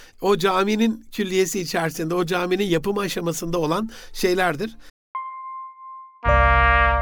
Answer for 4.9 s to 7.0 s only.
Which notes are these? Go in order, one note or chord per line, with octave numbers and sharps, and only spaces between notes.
C6
G1 C2 A#3 D5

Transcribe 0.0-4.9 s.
o caminin külliyesi içerisinde o caminin yapım aşamasında olan şeylerdir.